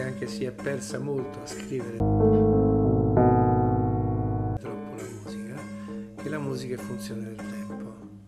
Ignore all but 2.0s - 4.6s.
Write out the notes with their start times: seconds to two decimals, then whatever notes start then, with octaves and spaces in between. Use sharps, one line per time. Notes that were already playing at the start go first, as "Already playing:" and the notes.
Already playing: G#1
2.20 A3
2.53 C4
2.84 B2
3.17 B2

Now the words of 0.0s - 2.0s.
anche si è persa molto a scrivere